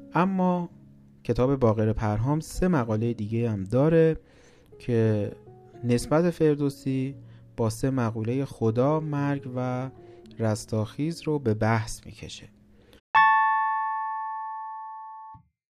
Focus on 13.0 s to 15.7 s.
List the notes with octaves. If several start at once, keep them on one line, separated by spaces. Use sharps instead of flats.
A5 C#6 A6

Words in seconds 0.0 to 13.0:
اما کتاب باقر پرهام سه مقاله دیگه هم داره. که نسبت فردوسی با سه مقوله خدا مرگ و رستاخیز رو به بحث می‌کشه.